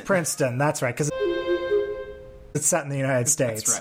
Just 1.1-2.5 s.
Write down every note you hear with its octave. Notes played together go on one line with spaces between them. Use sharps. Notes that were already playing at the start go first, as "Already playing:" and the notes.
Already playing: C5
G#4
F4
F4
G#4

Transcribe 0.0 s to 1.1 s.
Princeton. That's right, because